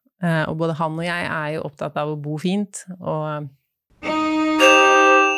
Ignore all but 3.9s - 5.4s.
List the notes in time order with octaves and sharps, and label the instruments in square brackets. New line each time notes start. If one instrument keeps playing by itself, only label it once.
[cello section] D#4
[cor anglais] G4 [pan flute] C5 [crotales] E7 F7